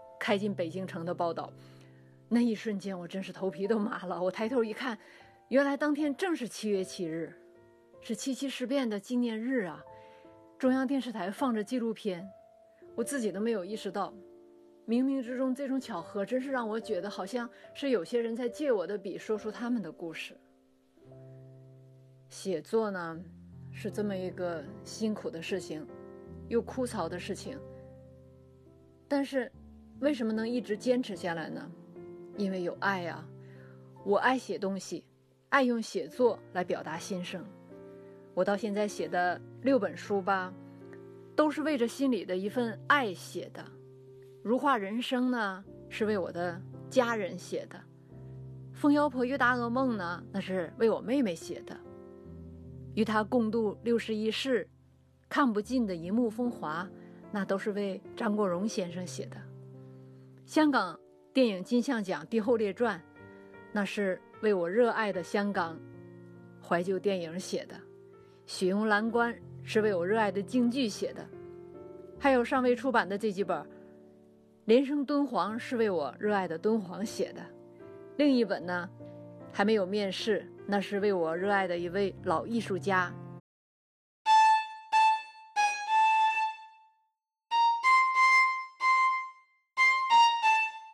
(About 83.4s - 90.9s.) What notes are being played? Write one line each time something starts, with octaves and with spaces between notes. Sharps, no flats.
A5
A5
G#5
A5
A#5
C6
C6
C6
C6
A#5
A5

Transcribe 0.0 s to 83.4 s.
开进北京城的报道。那一瞬间，我真是头皮都麻了。我抬头一看，原来当天正是七月七日。是七七事变的纪念日啊！中央电视台放着纪录片，我自己都没有意识到，冥冥之中这种巧合真是让我觉得好像是有些人在借我的笔说出他们的故事。写作呢，是这么一个辛苦的事情，又枯燥的事情。但是，为什么能一直坚持下来呢？因为有爱呀！我爱写东西，爱用写作来表达心声。我到现在写的六本书吧，都是为着心里的一份爱写的。如画人生呢，是为我的家人写的；疯妖婆与大噩梦呢，那是为我妹妹写的。与他共度六十一世，看不尽的一幕风华，那都是为张国荣先生写的。香港电影金像奖帝后列传，那是为我热爱的香港怀旧电影写的。《雪拥蓝关》是为我热爱的京剧写的，还有尚未出版的这几本，《连生敦煌》是为我热爱的敦煌写的，另一本呢，还没有面世，那是为我热爱的一位老艺术家、